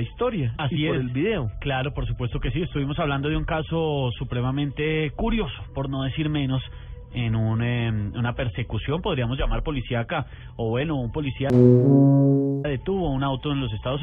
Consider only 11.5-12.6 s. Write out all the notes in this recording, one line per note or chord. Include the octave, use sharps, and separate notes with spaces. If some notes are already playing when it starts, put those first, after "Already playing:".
Already playing: B2
C#3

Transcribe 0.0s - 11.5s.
historia Así y por es. el video. Claro, por supuesto que sí. Estuvimos hablando de un caso supremamente curioso, por no decir menos, en un, eh, una persecución, podríamos llamar policíaca, o bueno, un policía